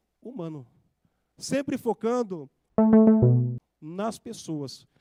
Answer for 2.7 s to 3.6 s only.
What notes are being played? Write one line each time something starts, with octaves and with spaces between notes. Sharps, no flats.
A3
A3
A3
B2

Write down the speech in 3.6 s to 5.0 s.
nas pessoas.